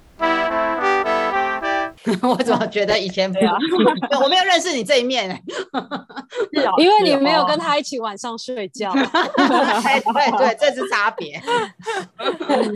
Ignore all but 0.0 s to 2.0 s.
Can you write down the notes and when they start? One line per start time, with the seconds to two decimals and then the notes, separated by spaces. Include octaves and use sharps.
0.19 G3 B3 E4
0.46 A3 C4 E4
0.76 B3 D4 G4
1.03 G3 B3 E4 A4 E5
1.31 A3 C4 G4
1.60 E4 G4 D5 G5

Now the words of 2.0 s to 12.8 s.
我怎么觉得以前没有？我没有认识你这一面，是因为你没有跟他一起晚上睡觉。对对，这是差别。